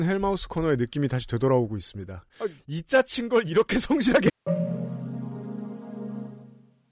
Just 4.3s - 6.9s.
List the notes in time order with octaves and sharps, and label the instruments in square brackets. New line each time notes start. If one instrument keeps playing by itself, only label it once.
[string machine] C3 G#3 A#3 [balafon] E3 F3 C#5